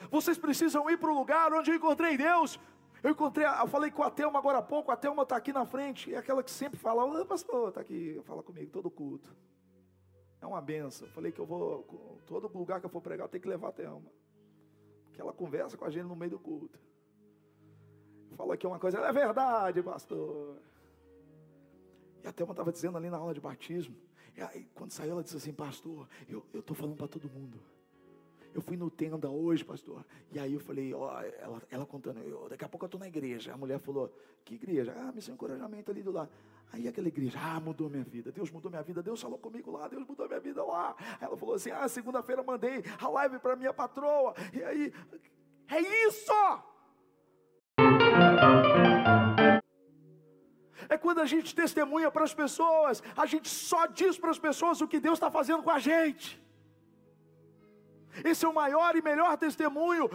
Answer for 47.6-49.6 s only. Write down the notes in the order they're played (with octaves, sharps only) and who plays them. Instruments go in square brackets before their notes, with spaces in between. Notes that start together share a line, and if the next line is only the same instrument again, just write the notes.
[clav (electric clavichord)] C3 A4
A#4
F3 A#3
F5
F5
C3 D#5
D5
F3 A#3
G5
A2 F5
A3 D4 G5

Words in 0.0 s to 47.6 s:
vocês precisam ir para o lugar onde eu encontrei Deus. Eu encontrei, eu falei com a Thelma agora há pouco, a Thelma está aqui na frente, é aquela que sempre fala, pastor, está aqui, fala comigo todo culto. É uma benção. Eu falei que eu vou, todo lugar que eu for pregar, eu tenho que levar a Thelma. Porque ela conversa com a gente no meio do culto. Fala aqui uma coisa, é verdade, pastor. E a Thelma estava dizendo ali na aula de batismo. E aí, quando saiu, ela disse assim, pastor, eu estou falando para todo mundo. Eu fui no tenda hoje, pastor. E aí eu falei, ó, ela, ela contando, eu, daqui a pouco eu estou na igreja. A mulher falou, que igreja? Ah, missão encorajamento ali do lado. Aí aquela igreja, ah, mudou minha vida. Deus mudou minha vida. Deus falou comigo lá, Deus mudou minha vida lá. Ela falou assim: ah, segunda-feira mandei a live para minha patroa. E aí, é isso!